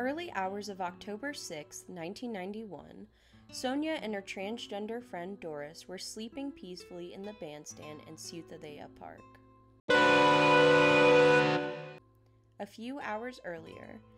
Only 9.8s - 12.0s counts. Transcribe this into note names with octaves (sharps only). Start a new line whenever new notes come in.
D4 F#4 B4 C5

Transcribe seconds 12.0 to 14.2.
A few hours earlier,